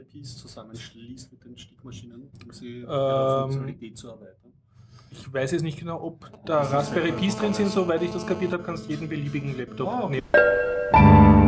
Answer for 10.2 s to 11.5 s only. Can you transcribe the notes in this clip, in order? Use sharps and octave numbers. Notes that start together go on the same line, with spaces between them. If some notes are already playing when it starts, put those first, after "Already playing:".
B4 D5
D2 G2 G#3 A5 B5 D7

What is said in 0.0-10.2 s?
Pis zusammenschließt mit den Stickmaschinen, um sie Ähm, Funktionalität zu erweitern. Ich weiß jetzt nicht genau, ob da Raspberry Pis drin sind. Soweit ich das kapiert habe, kannst du jeden beliebigen Laptop Ah, okay.